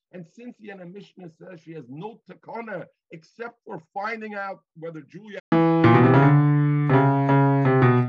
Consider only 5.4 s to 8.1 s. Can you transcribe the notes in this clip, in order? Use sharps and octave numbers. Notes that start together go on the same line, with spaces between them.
E3
A#2
B2
C3
C#3
D3
C3
C#3
C#3
C3
B2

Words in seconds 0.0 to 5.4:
And since the Mishnah says she has no takana except for finding out whether Julia